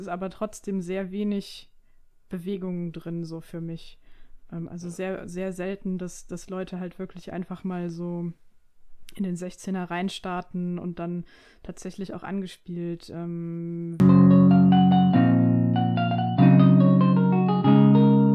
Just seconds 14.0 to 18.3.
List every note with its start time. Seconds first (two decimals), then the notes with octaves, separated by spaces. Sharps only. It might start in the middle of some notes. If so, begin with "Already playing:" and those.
Already playing: F#2 C#3 F#3
14.09 C5
14.31 C#5
14.51 F5
14.72 F#5
14.92 F#5
15.13 A#2 F3 C4 D#4 F5
15.76 F#5
15.97 F5
16.11 F5
16.18 F#5
16.38 C#3 F#3 C4 D#4 F5
16.60 D#5
16.80 C#5
17.01 C5
17.16 A#4
17.32 F#4
17.49 G#4
17.64 C#3 G#3 D#4 G#4
17.95 A#4